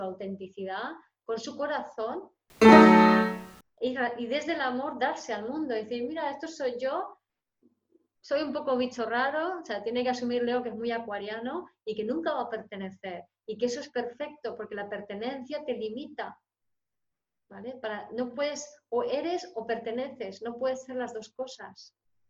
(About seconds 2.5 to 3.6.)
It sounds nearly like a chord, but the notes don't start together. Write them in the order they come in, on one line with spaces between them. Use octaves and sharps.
A3 A4 F#3 D#4